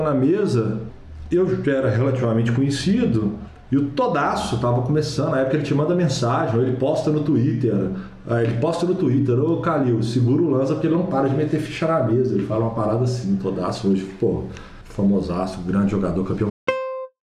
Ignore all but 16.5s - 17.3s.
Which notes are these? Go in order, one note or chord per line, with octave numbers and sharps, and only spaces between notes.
C5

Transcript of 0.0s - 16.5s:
na mesa, eu já era relativamente conhecido, e o Todaço estava começando, na época ele te manda mensagem, ou ele posta no Twitter. Ele posta no Twitter, ô Calil, segura o lança porque ele não para de meter ficha na mesa. Ele fala uma parada assim, Todaço hoje, pô, famosaço, grande jogador, campeão